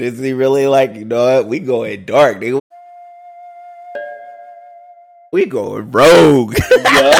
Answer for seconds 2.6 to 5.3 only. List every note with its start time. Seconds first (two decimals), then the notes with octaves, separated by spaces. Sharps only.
2.71 F5
3.95 D5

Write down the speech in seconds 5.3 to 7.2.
We going rogue.